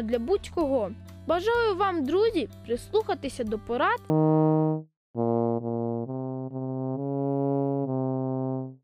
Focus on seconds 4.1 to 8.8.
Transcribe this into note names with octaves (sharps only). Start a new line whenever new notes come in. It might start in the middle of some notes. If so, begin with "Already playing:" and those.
Already playing: D#3
A#2
A#2
C3
C3
C#3
C3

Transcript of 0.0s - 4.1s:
для будь-кого. Бажаю вам, друзі, прислухатися до порад